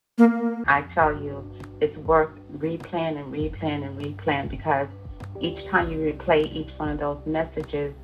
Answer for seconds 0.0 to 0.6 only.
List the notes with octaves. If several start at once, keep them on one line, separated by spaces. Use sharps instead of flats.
A#3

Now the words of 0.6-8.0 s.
I tell you, it's worth replaying and replaying and replaying because each time you replay each one of those messages,